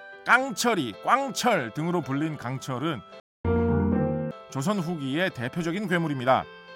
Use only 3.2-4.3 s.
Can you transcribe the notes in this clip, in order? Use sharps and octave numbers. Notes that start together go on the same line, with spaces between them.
F2 A#3
A#3
D3 G3 A#3
A#3
D#3 C4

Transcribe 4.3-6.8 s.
조선 후기의 대표적인 괴물입니다.